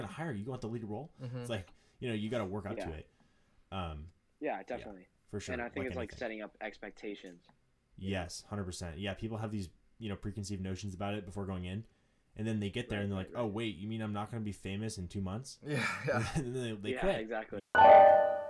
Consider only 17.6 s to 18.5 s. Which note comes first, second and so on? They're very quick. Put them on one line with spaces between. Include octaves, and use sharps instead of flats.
F#6 A5 G5 D5 D#5